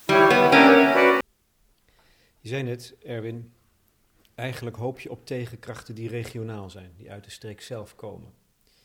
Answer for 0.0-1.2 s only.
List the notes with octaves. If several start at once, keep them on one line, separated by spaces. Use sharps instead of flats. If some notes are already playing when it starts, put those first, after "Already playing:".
G3 E4 G4 C#5
B3
A#3 C#4 D4 A#4 E5 G5
F#4 B4 D5 F#5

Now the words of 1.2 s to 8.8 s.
Je zei net, Erwin, Eigenlijk hoop je op tegenkrachten die regionaal zijn, die uit de streek zelf komen.